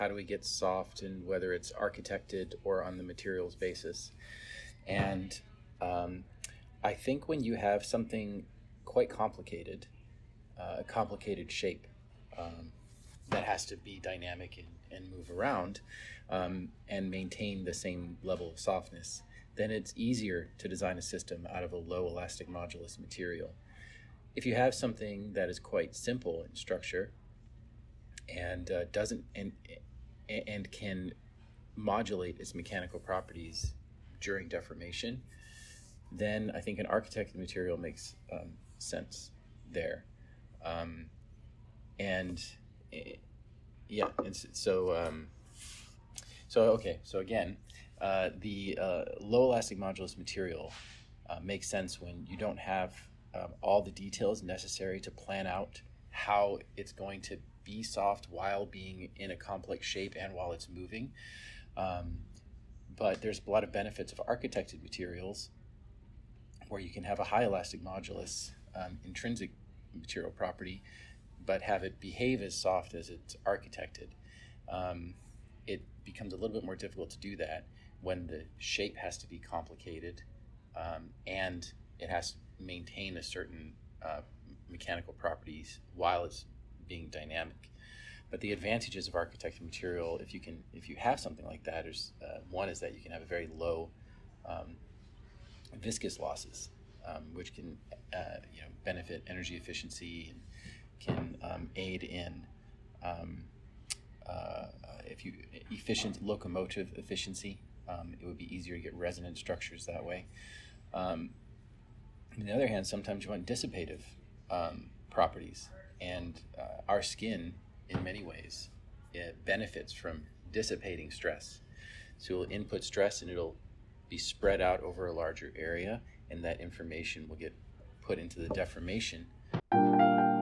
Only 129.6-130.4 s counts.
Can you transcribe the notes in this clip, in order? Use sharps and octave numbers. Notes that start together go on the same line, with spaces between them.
A#2 G3 A#3 D4 G5
G5
F5
G5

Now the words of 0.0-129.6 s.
how do we get soft, and whether it's architected or on the materials basis, and um, I think when you have something quite complicated, uh, a complicated shape, um, that has to be dynamic and, and move around um, and maintain the same level of softness, then it's easier to design a system out of a low elastic modulus material. If you have something that is quite simple in structure and uh, doesn't and and can modulate its mechanical properties during deformation, then I think an architected material makes um, sense there. Um, and yeah, it's, so um, so okay. So again, uh, the uh, low elastic modulus material uh, makes sense when you don't have um, all the details necessary to plan out how it's going to be soft while being in a complex shape and while it's moving. Um, but there's a lot of benefits of architected materials where you can have a high elastic modulus um, intrinsic material property but have it behave as soft as it's architected. Um, it becomes a little bit more difficult to do that when the shape has to be complicated um, and it has to maintain a certain uh, mechanical properties while it's being dynamic. But the advantages of architected material, if you can, if you have something like that, is uh, one is that you can have a very low um, viscous losses, um, which can uh, you know benefit energy efficiency and can um, aid in um, uh, if you efficient locomotive efficiency. Um, it would be easier to get resonant structures that way. Um, on the other hand, sometimes you want dissipative um, properties, and uh, our skin, in many ways, it benefits from dissipating stress. So we'll input stress, and it'll be spread out over a larger area, and that information will get put into the deformation